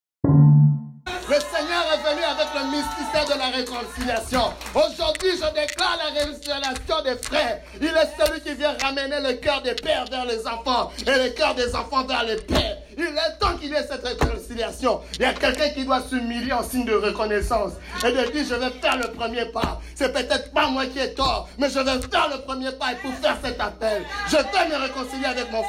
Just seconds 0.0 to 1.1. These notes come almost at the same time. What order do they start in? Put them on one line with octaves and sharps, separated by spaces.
C#4 D3 A#3 A3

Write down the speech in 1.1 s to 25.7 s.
Le Seigneur est venu avec le mystère de la réconciliation. Aujourd'hui, je déclare la réconciliation des frères. Il est celui qui vient ramener le cœur des pères vers les enfants et le cœur des enfants vers les pères. Il est temps qu'il y ait cette réconciliation. Il y a quelqu'un qui doit s'humilier en signe de reconnaissance et de dire je vais faire le premier pas. C'est peut-être pas moi qui ai tort, mais je vais faire le premier pas pour faire cet appel. Je veux me réconcilier avec mon